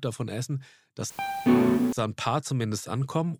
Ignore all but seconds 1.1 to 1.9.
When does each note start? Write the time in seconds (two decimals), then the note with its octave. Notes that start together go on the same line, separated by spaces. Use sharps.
1.19 G5
1.46 A3 B3 C#4 F#4 A4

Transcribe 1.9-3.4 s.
da ein paar zumindest ankommen